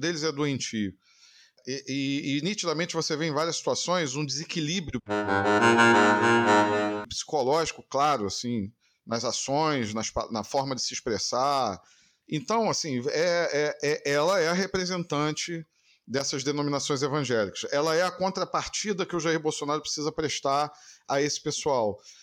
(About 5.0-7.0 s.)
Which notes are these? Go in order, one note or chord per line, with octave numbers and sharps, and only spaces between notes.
G#2
G2
G#2
A#2
A#2
G#2
A#2
G#2
G#2